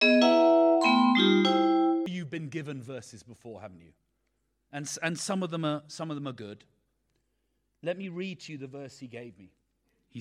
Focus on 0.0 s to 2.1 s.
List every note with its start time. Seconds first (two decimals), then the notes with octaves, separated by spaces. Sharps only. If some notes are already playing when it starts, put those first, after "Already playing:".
0.01 B3 G#4 D#5
0.21 E4 B4 E5 F#5 A#5
0.81 A3 B3 G5 B5 C6
1.15 G3 D#4 F4 G4
1.45 E4 C5 G5